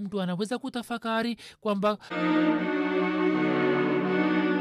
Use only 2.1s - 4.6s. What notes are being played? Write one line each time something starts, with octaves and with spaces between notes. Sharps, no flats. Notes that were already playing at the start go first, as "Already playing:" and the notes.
Already playing: F3 A#3 D4 D#4
F#3 D4 D#4 F#4
D3 F#3 B3 D4
F#3 B3 D4 D#4 F#4